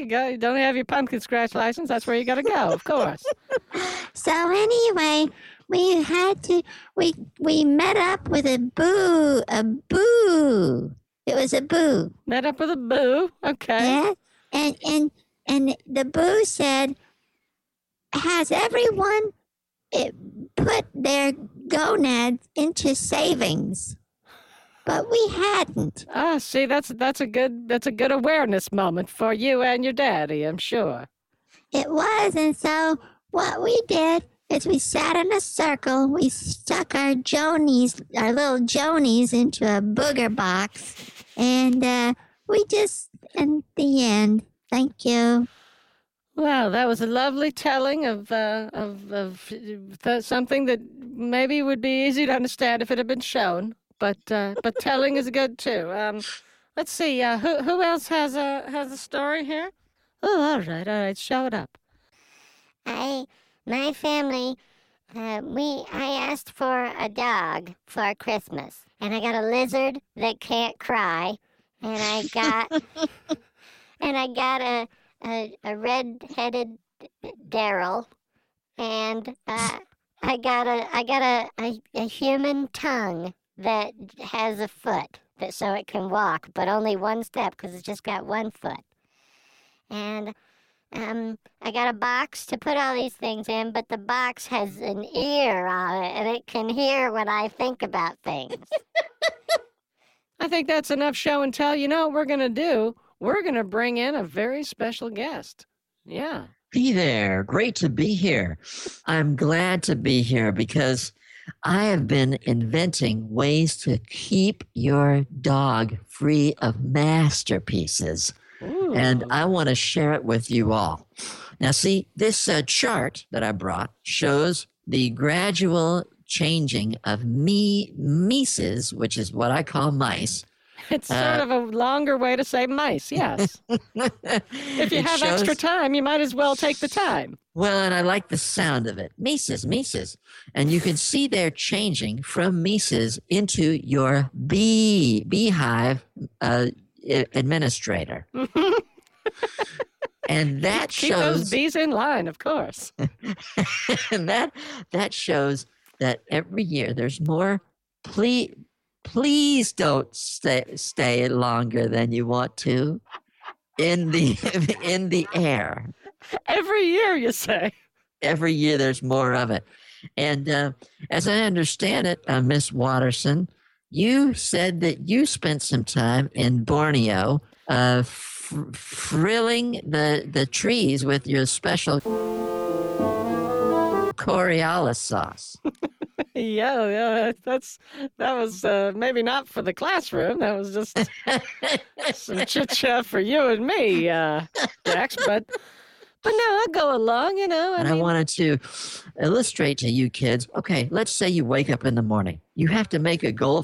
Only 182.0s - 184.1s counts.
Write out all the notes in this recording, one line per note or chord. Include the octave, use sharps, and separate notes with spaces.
F3 A3
A3
E3
G#2 A3
A#3
E3
B3
A3
E4
G#3 G4